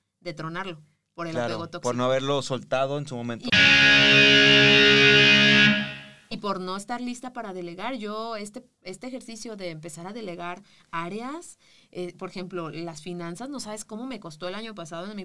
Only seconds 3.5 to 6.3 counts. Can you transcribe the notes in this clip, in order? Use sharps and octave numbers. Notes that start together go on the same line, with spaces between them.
G#3 C#4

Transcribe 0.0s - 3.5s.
de tronarlo. por el Claro, apego tóxico. por no haberlo soltado en su momento.